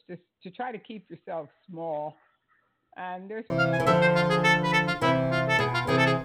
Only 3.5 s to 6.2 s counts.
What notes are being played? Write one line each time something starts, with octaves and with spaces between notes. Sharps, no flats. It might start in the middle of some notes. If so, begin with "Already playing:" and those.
Already playing: C3 E3
F5
G#5
E3
D3 F3 E5
C5
F4
G#4
A4
B4
A4
F4
C3 E3 E4
F4
A4
B2 G#4
F4
C3 E3 G#4
A4
G#4